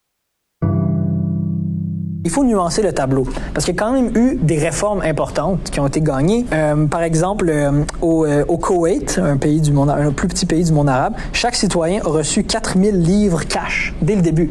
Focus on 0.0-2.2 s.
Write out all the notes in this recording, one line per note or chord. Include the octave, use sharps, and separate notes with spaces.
G2 C#3 E3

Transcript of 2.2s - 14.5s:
il faut nuancer le tableau. Parce qu'il y a quand même eu des réformes importantes qui ont été gagnées. Euh, par exemple, euh, au, euh, au, Koweït, un pays du monde, un plus petit pays du monde arabe, chaque citoyen a reçu 4000 livres cash dès le début.